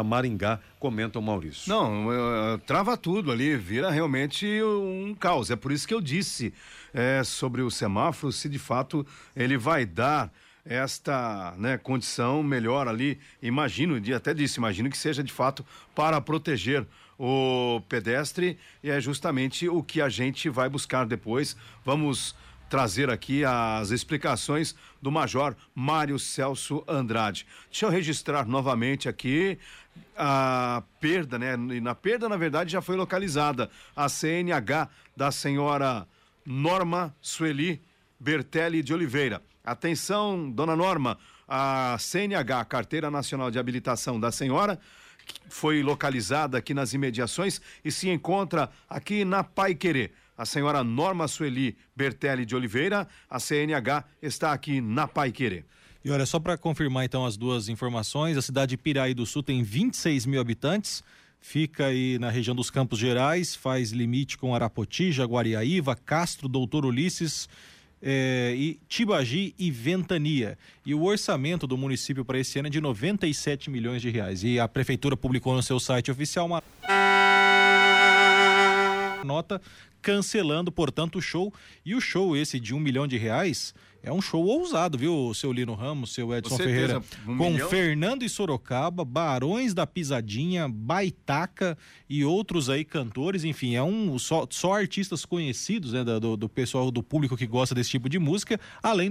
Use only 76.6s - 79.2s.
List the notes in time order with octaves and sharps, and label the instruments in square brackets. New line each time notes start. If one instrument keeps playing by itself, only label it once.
[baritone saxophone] G3 [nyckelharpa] F#5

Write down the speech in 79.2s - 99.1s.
nota cancelando, portanto, o show. E o show esse de um milhão de reais é um show ousado, viu, seu Lino Ramos, seu Edson Ferreira? Um com milhão? Fernando e Sorocaba, Barões da Pisadinha, Baitaca e outros aí cantores, enfim, é um só, só artistas conhecidos, né, do, do pessoal, do público que gosta desse tipo de música, além